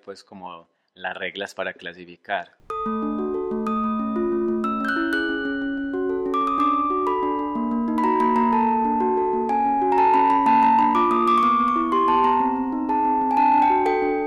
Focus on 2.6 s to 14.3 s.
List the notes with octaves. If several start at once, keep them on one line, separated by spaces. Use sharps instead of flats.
A4 D#6
A3
D4
F#4
A4
A3
A3 D#6
A3
C#4
F4
A3
A3
C#4 E6
C#4 G6
F#6
E4
G#4 F#6
C#4
C#4
C#4
C#4
F#4
A4
C#4
D6
C#4
D#6
D4 D6
D4
F#4
A4 B5
D4
D4
A#3
A#3
D#4
B5
F#4 A#5
A#3 B5
A#3 A#5
A4 A5
A#3
D4
F#4
A4
A#3
C#4 G#5
C#4
F#4
A#5
A4 A5
C#4 B5
C#4 B5
A#3 A5
A#3 A#5
D4 B5
F4 D6
A#3 D#6
A#3 D6
C#6
B3 D6
B3
C#6
E4
G4 C6
B3 A5
B3 A#5
C4
C4
D#4
G#4 A5
C4
C4
G#5
D4 A5
D4
G5
F#4
A4 G5
D4